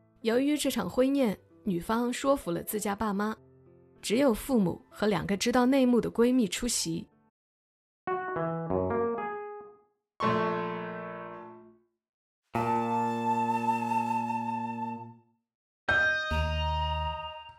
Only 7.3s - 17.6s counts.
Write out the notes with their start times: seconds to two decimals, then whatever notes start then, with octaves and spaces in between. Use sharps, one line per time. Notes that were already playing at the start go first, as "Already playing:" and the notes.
8.07 F#4
8.36 E3
8.70 F#2
8.90 A#3
9.18 G#4
10.20 A#1 A3 C6 C#6
12.55 A#2 A5
15.89 D#5 G6
16.31 D#2 A#5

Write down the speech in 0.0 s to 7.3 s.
由于这场婚宴，女方说服了自家爸妈，只有父母和两个知道内幕的闺蜜出席，